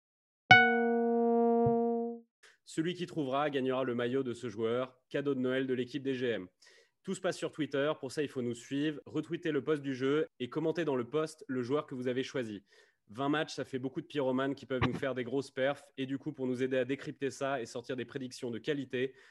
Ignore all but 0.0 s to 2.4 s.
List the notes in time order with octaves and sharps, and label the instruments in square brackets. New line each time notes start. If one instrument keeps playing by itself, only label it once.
[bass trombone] A#3 [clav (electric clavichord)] F#5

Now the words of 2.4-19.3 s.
Celui qui trouvera gagnera le maillot de ce joueur, cadeau de Noël de l'équipe des GM. Tout se passe sur Twitter, pour ça il faut nous suivre, retweeter le post du jeu et commenter dans le post le joueur que vous avez choisi. 20 matchs, ça fait beaucoup de pyromanes qui peuvent nous faire des grosses perfs. Et du coup, pour nous aider à décrypter ça et sortir des prédictions de qualité,